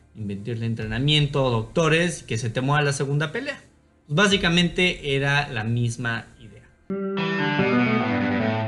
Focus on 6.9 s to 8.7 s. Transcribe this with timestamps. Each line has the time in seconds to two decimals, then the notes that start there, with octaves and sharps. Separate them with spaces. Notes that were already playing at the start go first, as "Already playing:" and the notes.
Already playing: G3
7.18 E3
7.38 D3
7.59 B2 G3
7.73 B3
7.79 B2
7.86 A3
8.00 A2 B3
8.10 G2
8.21 G2
8.31 G2
8.40 A2 A3